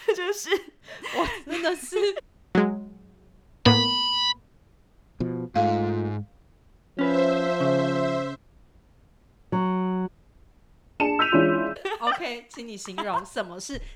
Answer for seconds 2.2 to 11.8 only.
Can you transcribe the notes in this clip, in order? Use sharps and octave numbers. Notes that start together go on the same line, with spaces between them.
F#3 G#3
A2 A#3 B3 B5
B2 F3
G#2 A3 F4 F5
F3 C#4 B4 C5 E5
C#3
F#3
D4 G#4 A5 C#7 E7
E6 G6 B6 D#7 F7
E3 G#3 C#4 D4 F4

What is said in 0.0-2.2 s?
就是我真的是